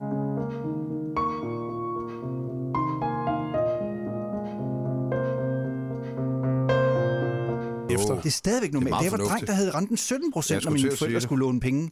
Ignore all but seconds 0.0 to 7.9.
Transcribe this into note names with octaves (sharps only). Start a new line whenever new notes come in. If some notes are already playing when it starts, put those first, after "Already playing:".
Already playing: C#3 G#3
C#3
A#3
D#3
D#3
A#3 C#6
A#2
A#2
A#3
C3
C3
D#3 C6
A#3 G#5
D#3 F5
A#2 D#5
G#3
A#2
G#3
C3
C3
A#3 C5
C3
C3
A#3
C3
C3
A#3 C5
A#2
A#2
A#3